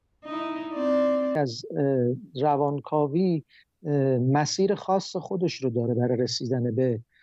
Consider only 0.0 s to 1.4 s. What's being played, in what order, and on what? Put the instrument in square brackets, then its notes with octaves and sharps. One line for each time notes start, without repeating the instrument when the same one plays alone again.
[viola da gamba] D#4 E4
C4 D5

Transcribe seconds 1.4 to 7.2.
از روانکاوی مسیر خاص خودش رو داره برای رسیدن به